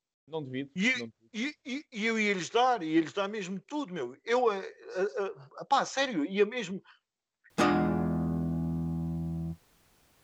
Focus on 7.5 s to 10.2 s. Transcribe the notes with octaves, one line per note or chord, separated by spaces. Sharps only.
E2 G#3 D4 F4 D#5 F#5